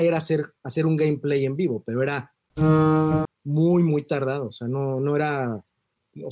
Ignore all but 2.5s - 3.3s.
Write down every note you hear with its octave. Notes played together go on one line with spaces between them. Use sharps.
D#3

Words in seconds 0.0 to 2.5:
era hacer, hacer un gameplay en vivo, pero era